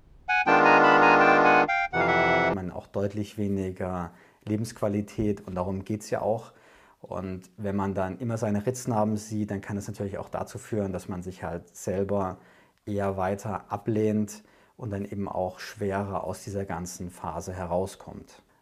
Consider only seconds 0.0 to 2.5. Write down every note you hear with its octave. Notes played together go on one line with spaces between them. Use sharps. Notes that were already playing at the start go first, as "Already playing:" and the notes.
F#5 G#5
D#3 G#3 B3 D4 F4 G5 A5
G#5 A#5
A5 B5
G#5 A#5
G5 A5
F#5 G#5
F5 G5
F2 C3 E3 F#5
F5
E5 F#5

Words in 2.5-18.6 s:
man auch deutlich weniger Lebensqualität und darum geht es ja auch. Und wenn man dann immer seine Ritznarben sieht, dann kann es natürlich auch dazu führen, dass man sich halt selber eher weiter ablehnt und dann eben auch schwerer aus dieser ganzen Phase herauskommt.